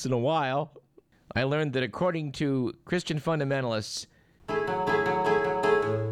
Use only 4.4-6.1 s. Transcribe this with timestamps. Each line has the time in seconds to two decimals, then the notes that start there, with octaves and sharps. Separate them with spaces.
4.48 A3 E4 G#4
4.67 F#3
4.87 A3 E4 G#4
5.06 F#3
5.25 A3 E4 G#4
5.44 F#3
5.63 A3 E4 G#4
5.82 A2